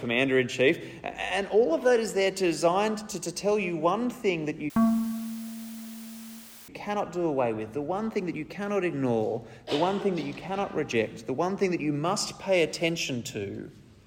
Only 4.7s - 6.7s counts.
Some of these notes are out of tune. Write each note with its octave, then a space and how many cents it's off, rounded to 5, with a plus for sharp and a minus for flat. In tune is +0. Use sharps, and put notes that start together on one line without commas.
A3 +40